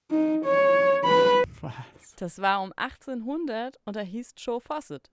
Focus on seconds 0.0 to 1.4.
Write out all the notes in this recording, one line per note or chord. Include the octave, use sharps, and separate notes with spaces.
D#4
C#5
B4 B5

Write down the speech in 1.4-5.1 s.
Was? das war um 1800 und er hieß Joe Fawcett.